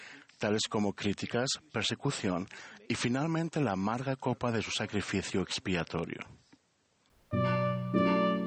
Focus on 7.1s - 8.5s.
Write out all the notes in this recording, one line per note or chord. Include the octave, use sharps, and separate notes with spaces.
B2 F#3 B3 D5
F#3 A3 C#4 E4 D5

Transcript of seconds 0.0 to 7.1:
tales como críticas, persecución y finalmente la amarga copa de su sacrificio expiatorio.